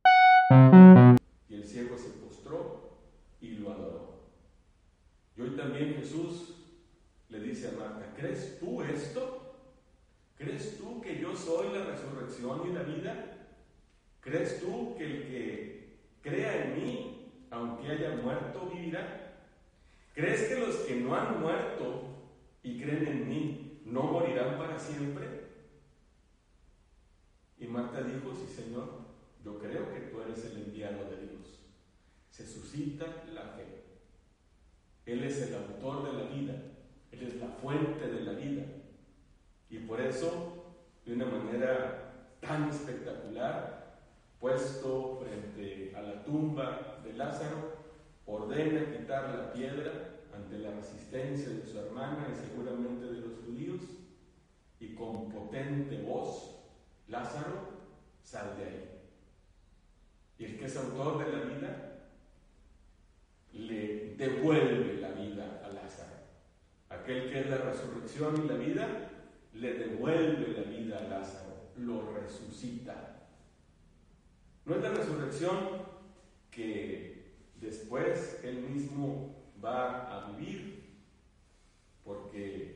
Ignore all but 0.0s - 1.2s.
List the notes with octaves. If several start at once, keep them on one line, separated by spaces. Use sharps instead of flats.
F#5
C3
F#3
B2